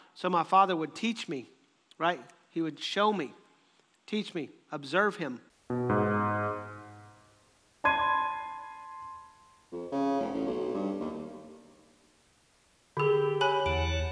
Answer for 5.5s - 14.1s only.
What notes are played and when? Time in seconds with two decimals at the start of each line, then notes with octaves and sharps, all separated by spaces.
5.70 B2
5.89 G#2
7.84 A5 B5 C6 G#6 D#7
9.72 F2
9.92 C#3
10.20 F1
10.33 A1
10.46 B1
10.74 G2
11.00 D#2
12.97 D3 G4 G#4
13.41 C#5 G#5 B5 F#6
13.66 E2 F#5 A5 D7